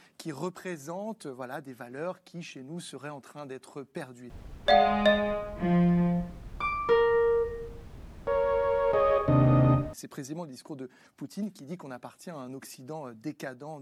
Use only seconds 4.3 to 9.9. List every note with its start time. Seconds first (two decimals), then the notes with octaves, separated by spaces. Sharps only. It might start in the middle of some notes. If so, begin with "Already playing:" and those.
4.68 G#3 D5 F5 F#5
5.06 D#5
5.57 F3
6.60 D6
6.89 A#4
8.27 A#4 C#5
8.93 G#4 C#5 D#5
9.28 D#2 C3 D4 D#5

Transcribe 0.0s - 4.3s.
qui représentent voilà, des valeurs qui, chez nous, seraient en train d'être perdues.